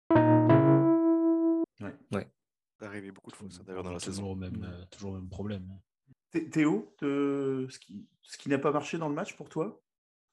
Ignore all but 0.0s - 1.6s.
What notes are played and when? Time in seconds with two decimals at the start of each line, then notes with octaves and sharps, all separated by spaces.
0.11 E4
0.15 A#2 D#4
0.49 C#3 E4